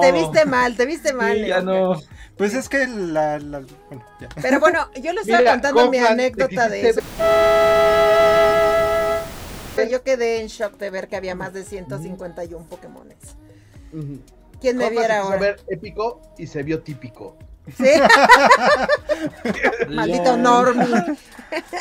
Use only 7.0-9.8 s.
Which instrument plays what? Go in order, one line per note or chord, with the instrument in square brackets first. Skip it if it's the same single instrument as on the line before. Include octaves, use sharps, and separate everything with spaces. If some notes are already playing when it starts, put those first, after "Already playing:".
[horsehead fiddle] G#4 E5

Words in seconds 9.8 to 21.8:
ver- Yo quedé en shock de ver que había más de 151 Pokémones. Ujú. ¿Quién me viera se ahora? ver épico y se vio típico. Sí. Maldito Lol. Normie.